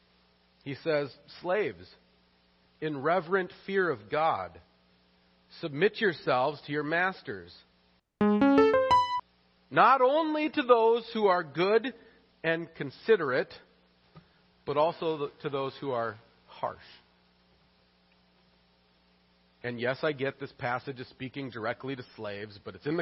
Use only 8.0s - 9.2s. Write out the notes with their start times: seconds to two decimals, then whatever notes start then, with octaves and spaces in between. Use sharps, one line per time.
8.21 G#3
8.41 C#4
8.58 A4
8.74 C5
8.91 B5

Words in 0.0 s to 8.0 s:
He says, Slaves, in reverent fear of God, submit yourselves to your masters,